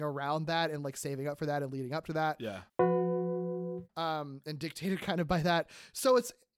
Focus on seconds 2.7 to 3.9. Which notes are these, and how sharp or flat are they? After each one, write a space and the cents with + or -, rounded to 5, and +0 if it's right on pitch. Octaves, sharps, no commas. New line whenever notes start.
F3 +0 F#4 -20 B4 +20